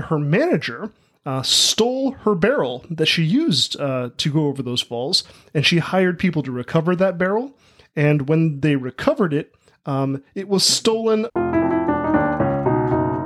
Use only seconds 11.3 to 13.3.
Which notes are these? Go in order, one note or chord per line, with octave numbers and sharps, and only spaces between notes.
F1 F4
E4
F2
E4
E1 D4
D#4
D#2 D4
C#2 C#4
B2 D#4
F#1 D#4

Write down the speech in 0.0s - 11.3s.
her manager uh, stole her barrel that she used uh, to go over those falls, and she hired people to recover that barrel. And when they recovered it, um, it was stolen